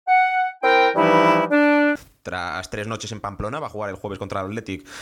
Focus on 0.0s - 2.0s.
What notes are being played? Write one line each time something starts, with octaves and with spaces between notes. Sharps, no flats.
F#5
C4 E4 A#4 G5
G2 E3 F3 G3 D#4 E4
D4